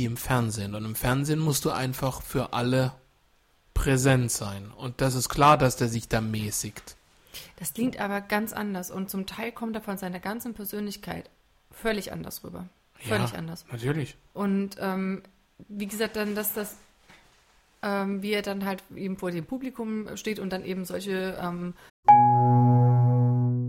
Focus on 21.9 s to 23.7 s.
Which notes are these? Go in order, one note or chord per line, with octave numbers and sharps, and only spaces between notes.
B2 G#5